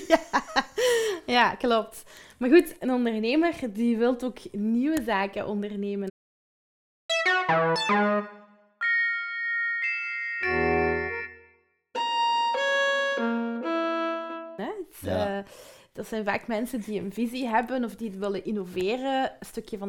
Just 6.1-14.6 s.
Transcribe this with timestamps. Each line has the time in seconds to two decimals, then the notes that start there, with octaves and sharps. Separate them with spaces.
7.09 E5
7.26 F#4
7.49 E3
7.76 A5
7.89 G#3
8.81 F6 A#6 C#7
9.82 C7 E7
10.43 E2 F#4 A6 D7
11.10 A#4
11.95 A#5
12.56 C#5
13.20 A#3
13.63 E4